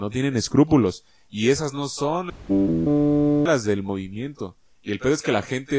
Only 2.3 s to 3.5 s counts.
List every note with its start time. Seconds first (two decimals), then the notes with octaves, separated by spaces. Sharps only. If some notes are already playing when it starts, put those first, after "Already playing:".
2.50 G2
2.68 E2
2.86 D3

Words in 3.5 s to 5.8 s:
las del movimiento. Y el pedo es que la gente